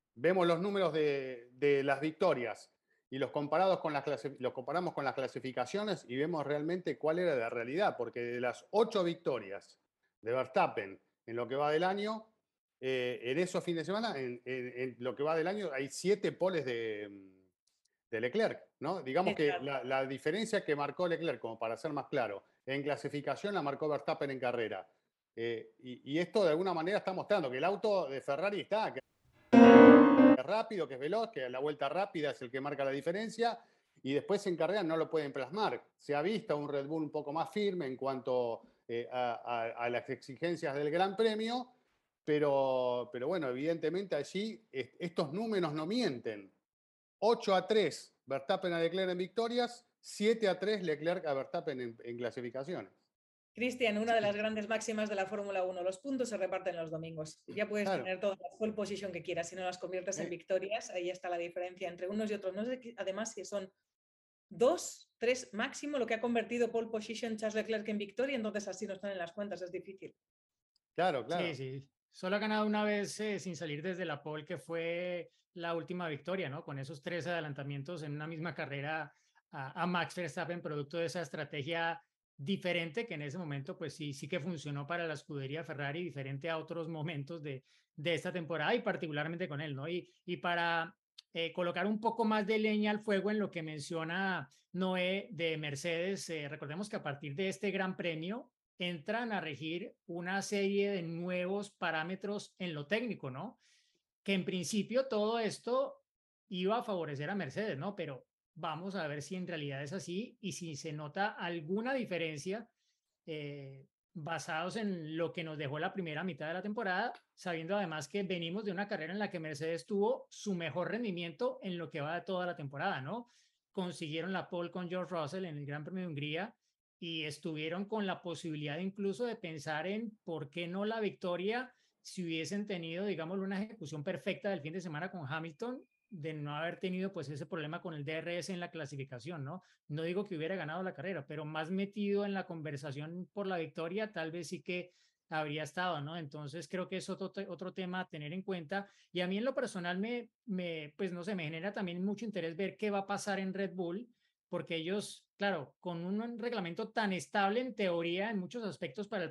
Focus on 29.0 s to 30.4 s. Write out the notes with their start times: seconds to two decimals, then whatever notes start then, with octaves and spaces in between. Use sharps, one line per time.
29.53 A#3 C4
29.63 B3 C#4
29.74 C4 D4
29.85 C#4 D#4
30.18 C4 D4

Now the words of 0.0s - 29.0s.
vemos los números de, las victorias y los, comparados con las los comparamos con las clasificaciones y vemos realmente cuál era la realidad, porque de las ocho victorias de Verstappen en lo que va del año, eh, en esos fines de semana, en, lo que va del año, hay siete poles de, Leclerc, ¿no? Digamos que la, diferencia que marcó Leclerc, como para ser más claro, en clasificación la marcó Verstappen en carrera. Eh, y, esto de alguna manera está mostrando que el auto de Ferrari está, que